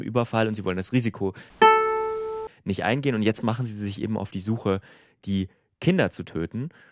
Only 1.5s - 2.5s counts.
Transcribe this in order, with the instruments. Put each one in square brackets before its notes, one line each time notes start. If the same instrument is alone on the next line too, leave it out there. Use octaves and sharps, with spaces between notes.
[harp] A4